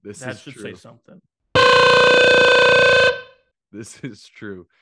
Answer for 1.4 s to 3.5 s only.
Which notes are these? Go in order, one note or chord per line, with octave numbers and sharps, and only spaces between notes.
B4 C5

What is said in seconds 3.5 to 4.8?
This is true.